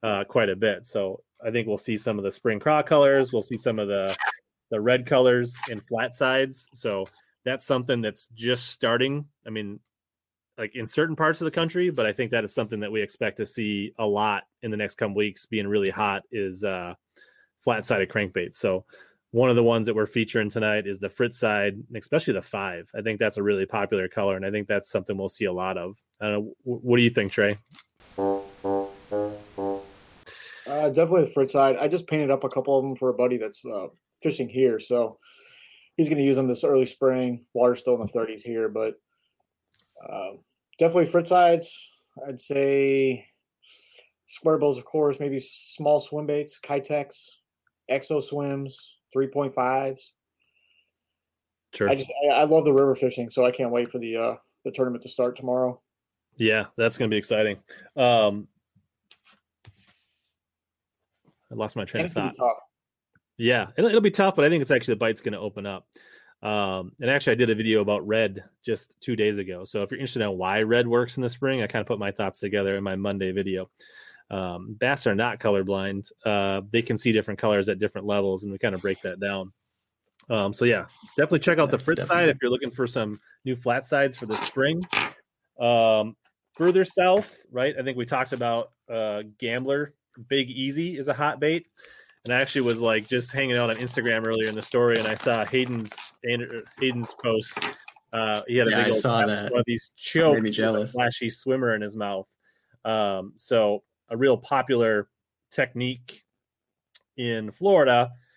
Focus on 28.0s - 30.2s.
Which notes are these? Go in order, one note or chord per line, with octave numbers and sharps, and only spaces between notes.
G2
G2
G#2
G2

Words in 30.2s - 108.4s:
Uh, definitely the Fritz side. I just painted up a couple of them for a buddy that's uh, fishing here, so he's going to use them this early spring. Water's still in the 30s here, but uh, definitely Fritz sides. I'd say square bills, of course, maybe small swim baits, Keitechs, exo swims, 3.5s. Sure. I just I, I, love the river fishing, so I can't wait for the uh the tournament to start tomorrow. Yeah, that's going to be exciting. Um, I lost my train of thought. Yeah, it'll, it'll, be tough, but I think it's actually the bite's going to open up. Um, and actually, I did a video about red just two days ago. So if you're interested in why red works in the spring, I kind of put my thoughts together in my Monday video. Um, bass are not colorblind; uh, they can see different colors at different levels, and we kind of break that down. Um, so yeah, definitely check out That's the Fritz side if you're looking for some new flat sides for the spring. Um, further south, right? I think we talked about uh, Gambler Big Easy is a hot bait. And I actually was like just hanging out on Instagram earlier in the story, and I saw Hayden's Hayden's post. Uh, he had a yeah, big I saw that. one of these choke flashy swimmer in his mouth. Um, so a real popular technique in Florida,